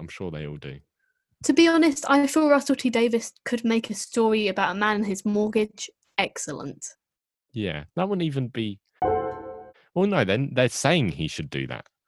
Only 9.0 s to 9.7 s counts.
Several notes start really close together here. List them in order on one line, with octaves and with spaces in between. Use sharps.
F#5 C5 A4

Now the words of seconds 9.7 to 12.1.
Well, no, then they're saying he should do that.